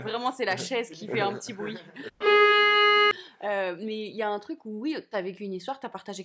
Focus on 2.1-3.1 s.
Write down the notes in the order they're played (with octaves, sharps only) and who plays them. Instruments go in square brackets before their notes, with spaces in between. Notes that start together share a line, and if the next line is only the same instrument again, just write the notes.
[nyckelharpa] G#4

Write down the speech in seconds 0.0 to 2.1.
Vraiment, c'est la chaise qui fait un petit bruit.